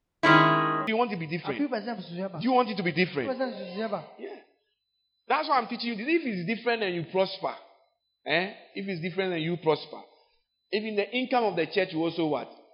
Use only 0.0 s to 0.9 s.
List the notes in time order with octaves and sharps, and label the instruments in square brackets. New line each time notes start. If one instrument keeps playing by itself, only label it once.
[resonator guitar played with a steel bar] D#3 G#3 C#4 E4